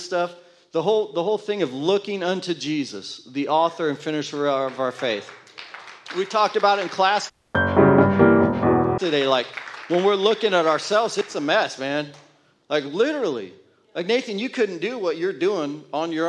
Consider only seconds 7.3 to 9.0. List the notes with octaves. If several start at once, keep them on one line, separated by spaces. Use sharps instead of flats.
F#1 G6
F#2 C#3 G3
G2
E3 G3 A#3
E1
E2 B2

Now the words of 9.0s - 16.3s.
today. Like, when we're looking at ourselves, it's a mess, man. Like, literally. Like, Nathan, you couldn't do what you're doing on your